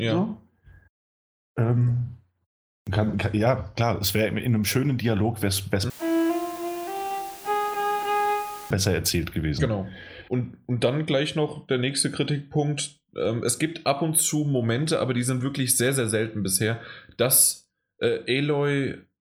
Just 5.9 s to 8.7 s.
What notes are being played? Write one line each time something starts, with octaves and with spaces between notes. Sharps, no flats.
E4
F4
F4
G4
G#4
G#4
G#4